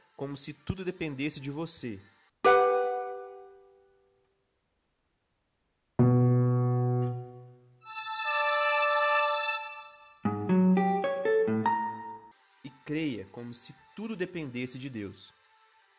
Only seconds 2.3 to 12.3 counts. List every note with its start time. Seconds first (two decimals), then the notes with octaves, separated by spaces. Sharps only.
2.44 G4 B4 F#5
5.99 B2
7.80 A5 E6
8.27 D5
10.25 G#2
10.49 F#3
10.77 G4
11.04 C#5
11.25 A4
11.48 A2
11.66 A#5